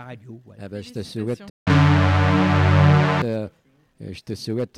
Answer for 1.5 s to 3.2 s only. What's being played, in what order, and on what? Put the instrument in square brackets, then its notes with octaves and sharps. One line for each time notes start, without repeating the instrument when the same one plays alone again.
[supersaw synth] F#2 D3